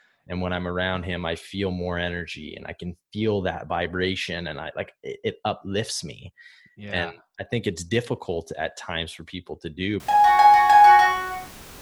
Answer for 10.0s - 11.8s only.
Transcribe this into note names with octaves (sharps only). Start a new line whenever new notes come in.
G#5
F#4
G#5
F#4
G#5
F#4
F#4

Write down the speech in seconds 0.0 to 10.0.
And when I'm around him, I feel more energy and I can feel that vibration and I like it, it uplifts me. Yeah. And I think it's difficult at times for people to do.